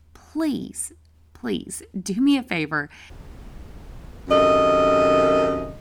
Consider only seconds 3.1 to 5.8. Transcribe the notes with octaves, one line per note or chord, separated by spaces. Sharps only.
F#2 C3 D#3 A4 D#5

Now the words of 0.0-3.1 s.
please, please do me a favor.